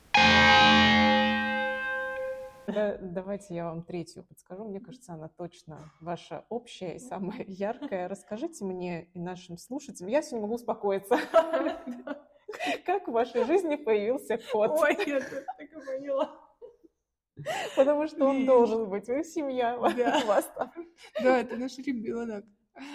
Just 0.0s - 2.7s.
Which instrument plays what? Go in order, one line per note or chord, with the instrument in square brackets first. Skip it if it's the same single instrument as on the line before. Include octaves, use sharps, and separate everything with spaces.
[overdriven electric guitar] C5 G#5